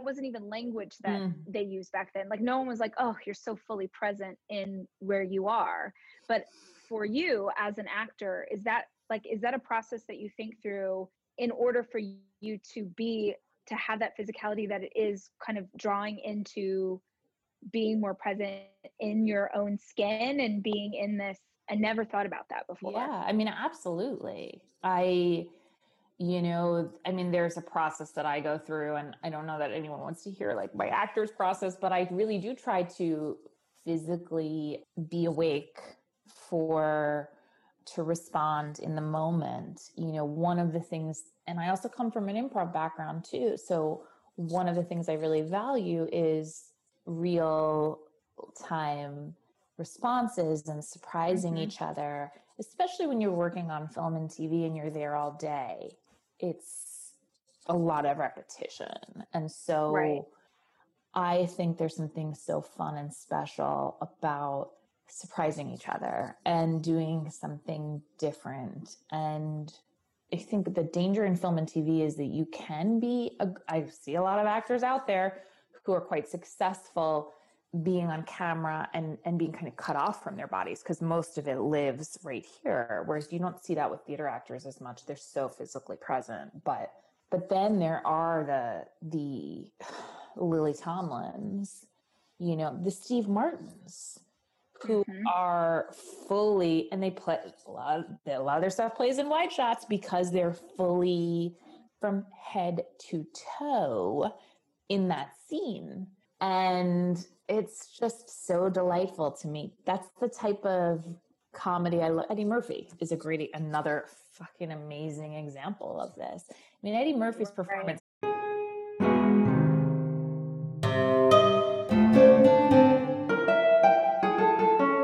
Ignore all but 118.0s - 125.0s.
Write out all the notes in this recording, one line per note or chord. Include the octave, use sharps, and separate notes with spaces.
G#4
G#3 B3 F#4 G#4 E5
C3 D#3
C3
D#5
D2 A3 F4
D3 A3 C#4 C5 D5
D4
D3 C4 D4 C5 G#5
A#4
E5
G5
G#4
A4
A4
C#4